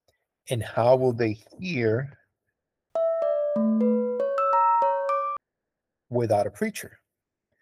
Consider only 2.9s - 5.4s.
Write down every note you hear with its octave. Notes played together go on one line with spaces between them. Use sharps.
E5
D5
A3
B4
C#5
E6
A#5
C#5
D6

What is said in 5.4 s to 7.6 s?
without a preacher?